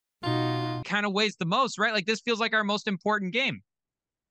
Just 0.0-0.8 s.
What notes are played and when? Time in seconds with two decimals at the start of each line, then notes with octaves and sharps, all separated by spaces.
0.23 B2 D#4 F4 F#4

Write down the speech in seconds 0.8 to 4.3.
kind of weighs the most, right? Like this feels like our most important game.